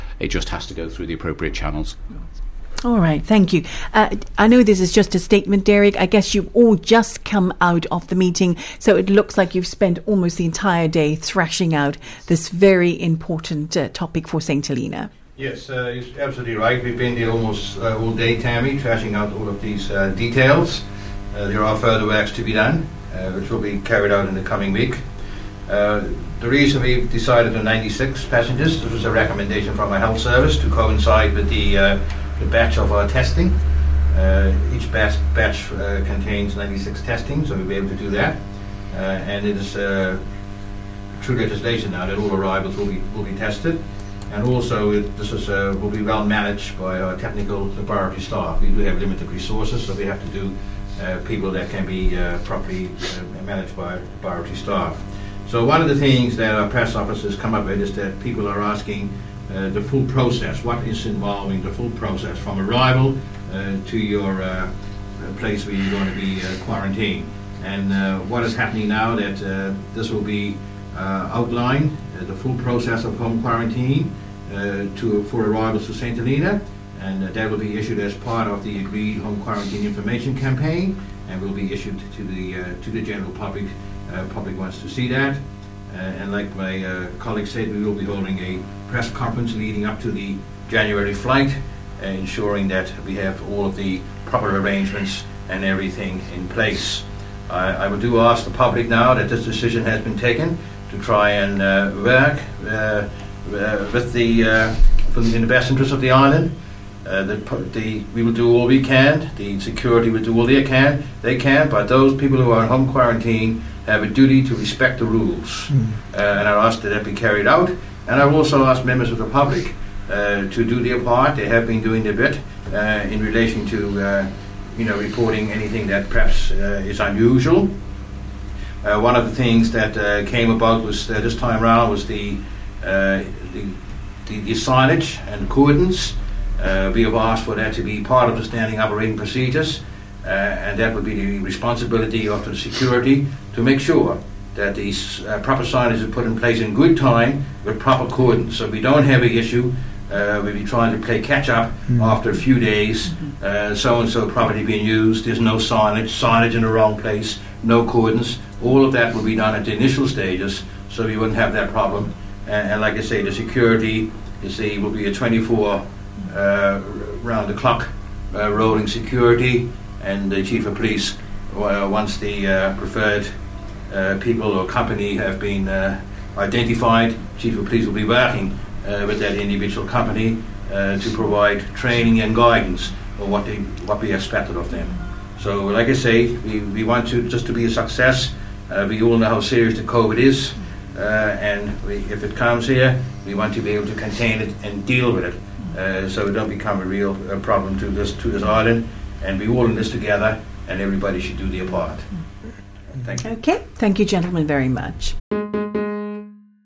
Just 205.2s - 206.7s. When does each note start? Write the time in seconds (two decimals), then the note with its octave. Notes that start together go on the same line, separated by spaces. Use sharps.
205.31 G#3
205.54 G#3
205.75 G#3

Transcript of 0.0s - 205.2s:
It just has to go through the appropriate channels. All right, thank you. Uh, I know this is just a statement, Derek. I guess you've all just come out of the meeting, so it looks like you've spent almost the entire day thrashing out this very important uh, topic for St. Helena. Yes, uh, you're absolutely right. We've been there almost uh, all day, Tammy, thrashing out all of these uh, details. Uh, there are further works to be done, which will be carried out in the coming week. the reason we've decided on 96 passengers, this was a recommendation from our health service to coincide with the the batch of our testing. Uh, each batch, batch uh, contains 96 testing, so we'll be able to do that. Uh, and it is through legislation now that all arrivals will be will be tested, and also it, this is uh, will be well managed by our technical laboratory staff. We do have limited resources, so we have to do uh, people that can be uh, properly uh, managed by laboratory staff. So one of the things that our press officers come up with is that people are asking uh, the full process. What is involving the full process from arrival uh, to your uh, place where you're going to be uh, quarantined? And uh, what is happening now that uh, this will be uh, outlined, uh, the full process of home quarantine uh, to for arrivals to St. Helena, and uh, that will be issued as part of the agreed home quarantine information campaign, and will be issued to the uh, to the general public. Uh, public wants to see that, uh, and like my uh, colleague said, we will be holding a press conference leading up to the January flight, uh, ensuring that we have all of the proper arrangements and everything in place. I, I would do ask the public now that this decision has been taken to try and uh, work uh, uh, with the uh, in the best interest of the island. Uh, the, the, we will do all we can. The security will do all they can. They can, but those people who are in home quarantine have a duty to respect the rules. Uh, and I ask that that be carried out. And I've also asked members of the public uh, to do their part. They have been doing their bit uh, in relation to, uh, you know, reporting anything that perhaps is unusual. One of the things that came about was this time around was the, the, the, the signage and cordons. Uh, we have asked for that to be part of the standing operating procedures, uh, and that would be the responsibility of the security to make sure that these uh, proper signage are put in place in good time with proper cordons. So we don't have an issue. Uh, we'll be trying to play catch up after a few days. So and so property being used. There's no signage, signage in the wrong place, no cordons. All of that will be done at the initial stages, so we wouldn't have that problem. And, and like I say, the security is a, will be a 24 uh, round the clock uh, rolling security, and the chief of police, uh, once the uh, preferred uh, people or company have been uh, identified, chief of police will be working uh, with that individual company uh, to provide training and guidance on what they what we expected of them. So, like I say, we, we want to just to be a success. Uh, we all know how serious the COVID is, uh, and we, if it comes here, we want to be able to contain it and deal with it, uh, so it don't become a real uh, problem to this to this island. And we all in this together, and everybody should do their part. Thank you. Okay, thank you, gentlemen, very much.